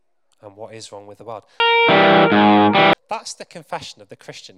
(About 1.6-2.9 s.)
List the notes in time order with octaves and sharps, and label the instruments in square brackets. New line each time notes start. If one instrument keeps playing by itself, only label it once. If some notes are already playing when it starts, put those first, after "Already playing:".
Already playing: [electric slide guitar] A#4
E3 G3
G#2
E3 G3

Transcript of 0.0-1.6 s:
and what is wrong with the world.